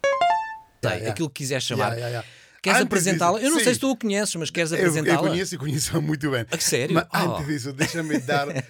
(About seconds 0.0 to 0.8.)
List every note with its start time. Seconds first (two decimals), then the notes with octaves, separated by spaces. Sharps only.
0.04 C#5
0.13 C6
0.21 F5
0.30 A5